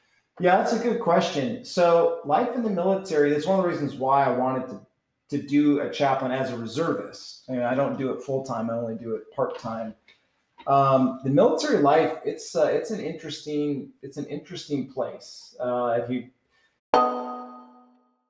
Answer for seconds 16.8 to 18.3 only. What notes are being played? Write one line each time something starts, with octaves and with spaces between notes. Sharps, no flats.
B3 A4 D#5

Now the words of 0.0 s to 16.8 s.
Yeah, that's a good question. So life in the military, that's one of the reasons why I wanted to to do a chaplain as a reservist. I, mean, I don't do it full time; I only do it part time. Um, the military life it's uh, it's an interesting it's an interesting place. Uh, if you